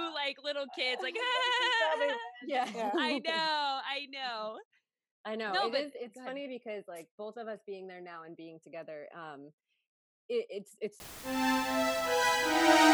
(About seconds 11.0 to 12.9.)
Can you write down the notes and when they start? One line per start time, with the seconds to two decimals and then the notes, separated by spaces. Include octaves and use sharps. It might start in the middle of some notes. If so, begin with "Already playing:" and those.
11.23 C4 A5
11.63 E5
12.02 B4 G#5 B5 G6 B6
12.40 D#4 E4 F#5 G5 A#5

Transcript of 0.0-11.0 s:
like little kids. Like Yeah. Yeah. I know, I know. I know. No, it but- is- it's funny because like both of us being there now and being together, um, it, it's it's